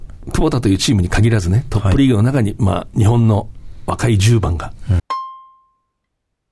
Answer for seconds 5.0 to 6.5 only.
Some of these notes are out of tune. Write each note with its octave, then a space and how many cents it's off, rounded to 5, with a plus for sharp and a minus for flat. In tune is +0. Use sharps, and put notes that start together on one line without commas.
C6 +15